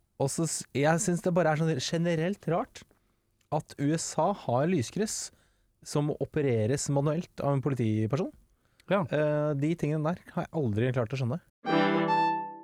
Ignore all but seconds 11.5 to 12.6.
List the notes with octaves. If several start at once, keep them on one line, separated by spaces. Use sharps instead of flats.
E3 G3 D4 G5
A5